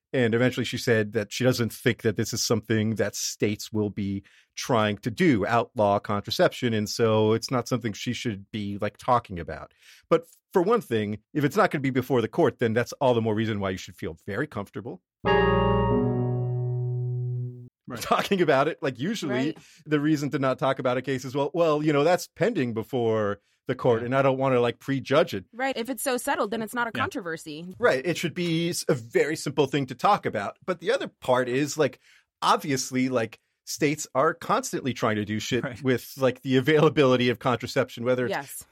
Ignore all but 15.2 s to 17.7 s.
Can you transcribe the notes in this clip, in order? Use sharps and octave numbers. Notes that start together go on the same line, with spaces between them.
A#1 G3 G#4 C#5 A#5
B2